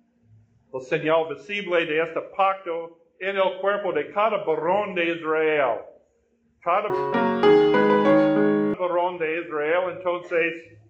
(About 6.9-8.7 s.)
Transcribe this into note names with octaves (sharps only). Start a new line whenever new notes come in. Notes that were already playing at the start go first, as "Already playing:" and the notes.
Already playing: C#3 F#4
F#3 A#3
D#3 G#4
G#3 B4
B4
D#3 C#5
G#3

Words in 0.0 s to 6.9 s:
el señal visible de este pacto en el cuerpo de cada varón de Israel. Cada